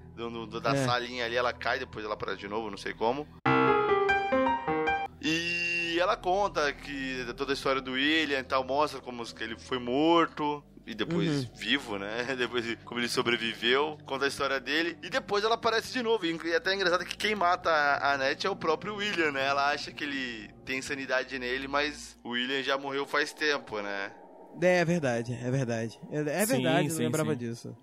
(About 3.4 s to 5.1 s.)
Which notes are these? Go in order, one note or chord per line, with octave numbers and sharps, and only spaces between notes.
C2
G#4
G4
G5
C4
A#5
D#3
G5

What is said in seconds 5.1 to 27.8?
E ela conta que toda a história do William e tal, mostra como que ele foi morto. E depois Uhum. vivo, né? Depois como ele sobreviveu, conta a história dele. E depois ela aparece de novo. E até é engraçado que quem mata a a Net é o próprio William, né? Ela acha que ele tem sanidade nele, mas o William já morreu faz tempo, né? É, é verdade, é verdade. É, é Sim, verdade, eu sim, lembrava sim. disso.